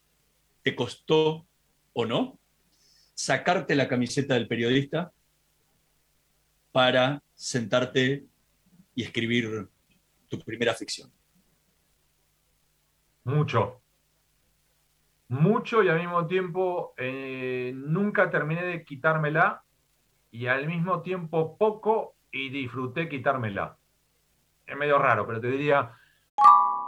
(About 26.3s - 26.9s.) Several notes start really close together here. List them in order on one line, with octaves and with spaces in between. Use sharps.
G#5 C#6 D6 B5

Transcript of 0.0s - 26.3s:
te costó o no sacarte la camiseta del periodista para sentarte y escribir tu primera ficción? Mucho. Mucho y al mismo tiempo eh, nunca terminé de quitármela y al mismo tiempo poco y disfruté quitármela. Es medio raro, pero te diría,